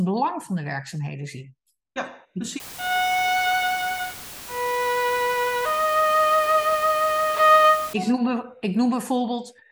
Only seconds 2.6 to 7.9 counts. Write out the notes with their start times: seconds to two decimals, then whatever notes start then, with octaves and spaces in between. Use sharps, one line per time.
2.82 F#5
4.52 B4
5.65 D#5
7.36 D#5